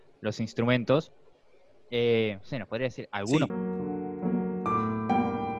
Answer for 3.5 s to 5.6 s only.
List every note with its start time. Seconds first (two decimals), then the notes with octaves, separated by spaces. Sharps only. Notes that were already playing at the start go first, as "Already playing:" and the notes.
Already playing: F#3 A#3
3.79 D3
4.22 F#3 A#3
4.66 A2 D6
5.09 G3 A#3 G5